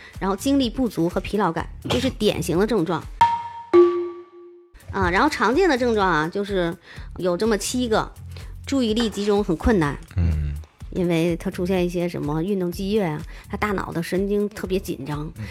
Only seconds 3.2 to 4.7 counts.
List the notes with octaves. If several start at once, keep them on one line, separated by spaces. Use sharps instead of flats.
A#5
F4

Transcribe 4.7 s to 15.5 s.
啊。然后常见的症状啊，就是有这么七个，注意力集中很困难，嗯，因为他出现一些什么运动激越啊，他大脑的神经特别紧张，